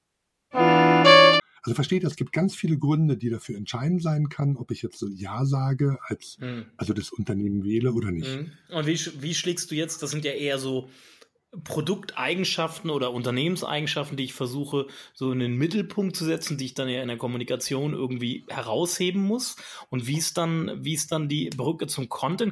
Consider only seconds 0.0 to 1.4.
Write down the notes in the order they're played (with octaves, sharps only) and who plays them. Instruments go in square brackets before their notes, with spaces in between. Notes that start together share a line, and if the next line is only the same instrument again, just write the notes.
[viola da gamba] E3 D4 F4 [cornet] B3
[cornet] C#5 [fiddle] D5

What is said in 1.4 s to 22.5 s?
Also versteht, es gibt ganz viele Gründe, die dafür entscheidend sein kann, ob ich jetzt so Ja sage, als mhm. also das Unternehmen wähle oder nicht. Mhm. Und wie, wie schlägst du jetzt, das sind ja eher so Produkteigenschaften oder Unternehmenseigenschaften, die ich versuche, so in den Mittelpunkt zu setzen, die ich dann ja in der Kommunikation irgendwie herausheben muss. Und wie ist dann, wie ist dann die Brücke zum Content?